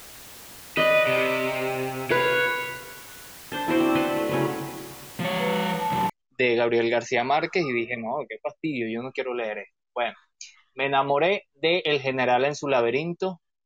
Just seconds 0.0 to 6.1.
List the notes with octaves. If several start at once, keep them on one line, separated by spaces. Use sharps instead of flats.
B4 D5 D#5
C3
B4 C#5 F5
D4 C5 A5
E4 F#4 C5 D5
C4
B4 F#5 A5 C6
A3
C#3 F#3 B4
F3 C#5
B4
A5
C2 F#2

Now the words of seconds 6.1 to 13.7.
de Gabriel García Márquez y dije, no, qué fastidio, yo no quiero leer. Bueno, me enamoré de El General en su laberinto,